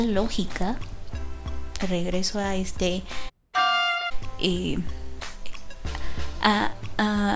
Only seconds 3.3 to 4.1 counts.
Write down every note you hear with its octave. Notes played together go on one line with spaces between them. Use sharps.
F5 F#5 D6 G6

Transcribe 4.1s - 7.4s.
Eh, a,